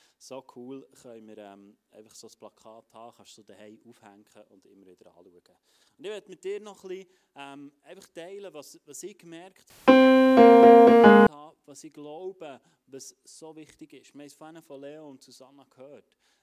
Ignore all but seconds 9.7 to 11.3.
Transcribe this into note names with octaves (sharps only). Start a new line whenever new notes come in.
C4
A#3
A#3
A#3
G#3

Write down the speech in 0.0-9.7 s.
So cool können wir ähm, einfach so ein Plakat haben, kannst du daheim aufhängen und immer wieder anschauen. Und ich werde mit dir noch ein bisschen ähm, einfach teilen, was, was ich gemerkt